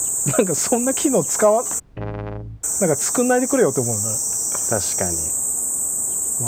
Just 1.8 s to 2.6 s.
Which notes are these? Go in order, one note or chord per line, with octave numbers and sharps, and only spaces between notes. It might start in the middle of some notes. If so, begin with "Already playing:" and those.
A1 G#2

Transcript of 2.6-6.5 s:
なんか作んないでくれよって思うな。確かに。